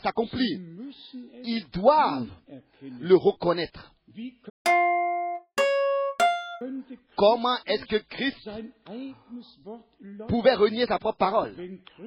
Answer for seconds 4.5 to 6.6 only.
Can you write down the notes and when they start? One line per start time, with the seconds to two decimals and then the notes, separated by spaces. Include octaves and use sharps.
4.66 F4
5.58 C#5
6.20 F5